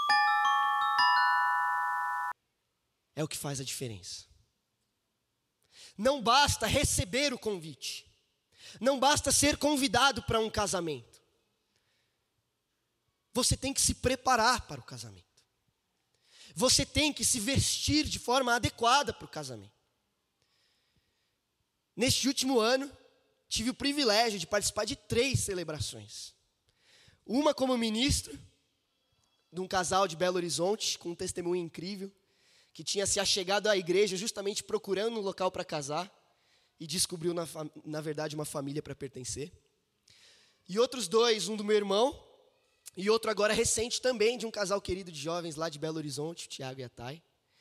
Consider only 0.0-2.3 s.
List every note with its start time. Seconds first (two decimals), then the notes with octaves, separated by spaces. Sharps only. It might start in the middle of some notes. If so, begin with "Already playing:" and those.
Already playing: D6
0.09 G#5 A6
0.27 E6
0.45 C#6
0.63 C#6
0.81 E6
0.98 B5 A6
1.16 F#6